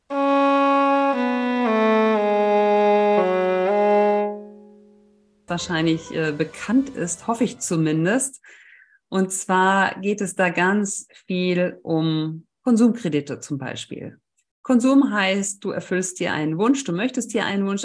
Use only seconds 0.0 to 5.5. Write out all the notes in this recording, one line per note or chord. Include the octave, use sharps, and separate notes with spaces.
C#4
B3
A3
G#3
F#3
G#3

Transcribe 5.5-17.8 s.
wahrscheinlich äh, bekannt ist, hoffe ich zumindest. Und zwar geht es da ganz viel um Konsumkredite zum Beispiel. Konsum heißt, du erfüllst dir einen Wunsch, du möchtest dir einen Wunsch